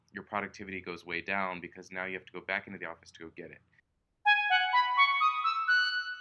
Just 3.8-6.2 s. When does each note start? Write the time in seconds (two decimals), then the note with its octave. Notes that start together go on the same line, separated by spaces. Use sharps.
4.26 G#5
4.50 F#5
4.73 B5
4.97 C#6
5.20 D#6
5.44 E6
5.68 F#6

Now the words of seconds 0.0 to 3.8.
your productivity goes way down because now you have to go back into the office to go get it.